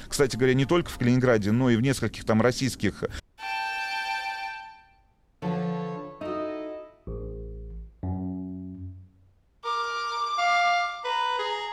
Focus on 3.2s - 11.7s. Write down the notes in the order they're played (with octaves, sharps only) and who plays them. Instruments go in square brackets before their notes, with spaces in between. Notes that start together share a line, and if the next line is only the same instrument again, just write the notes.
[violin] G5 A5
[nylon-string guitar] D3 F3 [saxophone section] A4 B4 C#5
[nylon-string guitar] D#4 F#4 [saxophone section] E4 A4 D#5
[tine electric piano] A1
F#2
[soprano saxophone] A#4 [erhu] D6
[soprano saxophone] F5
[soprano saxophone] B4 [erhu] A#5
[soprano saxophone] G#4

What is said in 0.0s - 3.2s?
кстати говоря, не только в Калининграде, но и в нескольких там российских